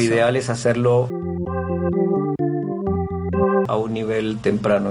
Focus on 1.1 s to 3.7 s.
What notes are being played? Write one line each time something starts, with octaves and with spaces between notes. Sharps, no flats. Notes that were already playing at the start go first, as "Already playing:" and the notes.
Already playing: F3 G4
F2
F2 G4 C5
F3
G3 G4
D3
D3 F4
G3
F2 G4
F2
G3 G4 C5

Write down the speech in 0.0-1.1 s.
ideal es hacerlo